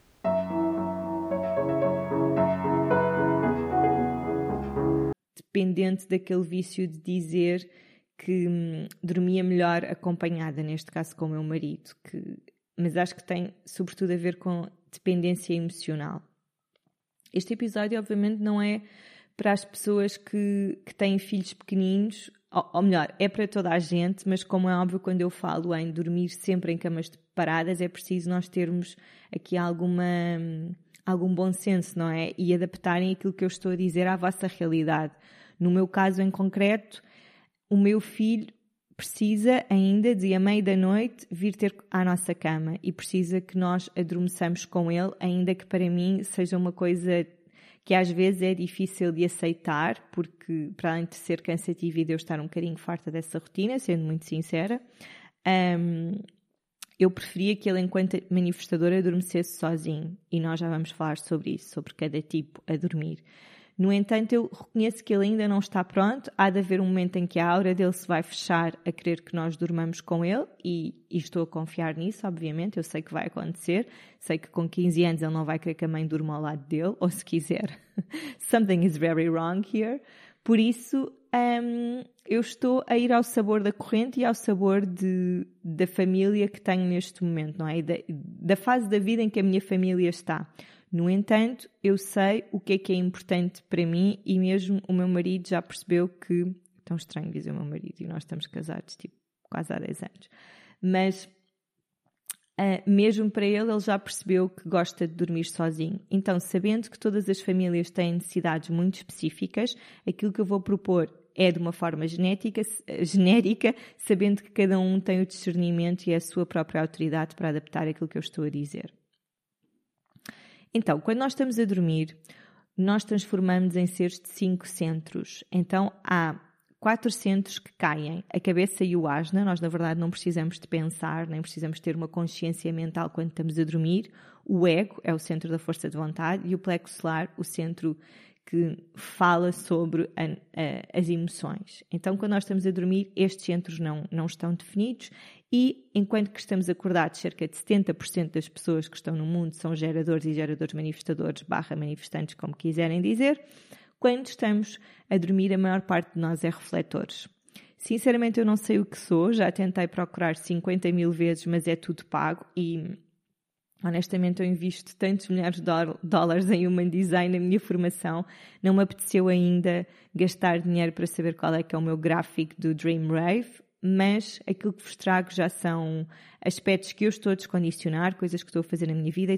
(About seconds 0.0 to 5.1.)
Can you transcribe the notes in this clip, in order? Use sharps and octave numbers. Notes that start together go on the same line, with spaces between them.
F#2 E5
E3
F#2
E3
F#2 C#5
E5
C#3 E3 C#5
E5
F#2 C#5
C#3 E3
F#2 E5
C#3 E3
F#2 B4
C#3 E3
E2 G#4
C#3 E3 F#4
G#4
E2 F#4
C#3 E3
C#2 G#4
C#3 E3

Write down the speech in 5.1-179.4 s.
dependente daquele vício de dizer que hum, dormia melhor acompanhada, neste caso com o meu marido, que, mas acho que tem sobretudo a ver com dependência emocional. Este episódio, obviamente, não é para as pessoas que, que têm filhos pequeninos, ou, ou, melhor, é para toda a gente, mas como é óbvio, quando eu falo em dormir sempre em camas paradas, é preciso nós termos aqui alguma, algum bom senso, não é? E adaptarem aquilo que eu estou a dizer à vossa realidade. No meu caso em concreto, o meu filho precisa ainda de à meia da noite vir ter à nossa cama e precisa que nós adormeçamos com ele, ainda que para mim seja uma coisa que às vezes é difícil de aceitar, porque para além de ser cansativo e de eu estar um bocadinho farta dessa rotina, sendo muito sincera, um, eu preferia que ele, enquanto manifestador, adormecesse sozinho. E nós já vamos falar sobre isso, sobre cada tipo a dormir. No entanto, eu reconheço que ele ainda não está pronto. Há de haver um momento em que a aura dele se vai fechar a querer que nós dormamos com ele e, e, estou a confiar nisso, obviamente. Eu sei que vai acontecer. Sei que com 15 anos ele não vai querer que a mãe durma ao lado dele, ou se quiser, something is very wrong here. Por isso, um, eu estou a ir ao sabor da corrente e ao sabor de, da família que tenho neste momento, não é? Da, da fase da vida em que a minha família está. No entanto, eu sei o que é que é importante para mim e mesmo o meu marido já percebeu que, tão estranho dizer o meu marido, e nós estamos casados tipo quase há 10 anos, mas uh, mesmo para ele, ele já percebeu que gosta de dormir sozinho. Então, sabendo que todas as famílias têm necessidades muito específicas, aquilo que eu vou propor é de uma forma genética, genérica, sabendo que cada um tem o discernimento e a sua própria autoridade para adaptar aquilo que eu estou a dizer. Então, quando nós estamos a dormir, nós transformamos em seres de cinco centros. Então, há quatro centros que caem, a cabeça e o asna. Nós, na verdade, não precisamos de pensar, nem precisamos ter uma consciência mental quando estamos a dormir. O ego é o centro da força de vontade e o plexo solar, o centro que fala sobre a, a, as emoções. Então, quando nós estamos a dormir, estes centros não, não estão definidos e, enquanto que estamos acordados, cerca de 70% das pessoas que estão no mundo são geradores e geradores manifestadores barra manifestantes, como quiserem dizer. Quando estamos a dormir, a maior parte de nós é refletores. Sinceramente, eu não sei o que sou, já tentei procurar 50 mil vezes, mas é tudo pago e Honestamente, eu invisto tantos milhares de dólares em Human Design na minha formação. Não me apeteceu ainda gastar dinheiro para saber qual é que é o meu gráfico do Dream Rave mas aquilo que vos trago já são aspectos que eu estou a descondicionar, coisas que estou a fazer na minha vida e